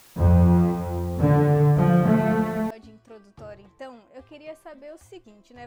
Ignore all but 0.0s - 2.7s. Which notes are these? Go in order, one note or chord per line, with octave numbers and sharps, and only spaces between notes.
F2
D3
F3
A3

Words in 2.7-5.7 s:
Episódio introdutório, então, eu queria saber o seguinte, né?